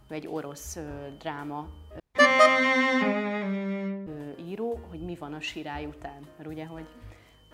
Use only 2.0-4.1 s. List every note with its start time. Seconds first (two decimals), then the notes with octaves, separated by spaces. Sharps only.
2.18 C4 D5
2.39 D#5
3.01 G#3
3.42 G3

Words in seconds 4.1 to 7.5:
író, hogy mi van a Sirály után. Mert ugye, hogy,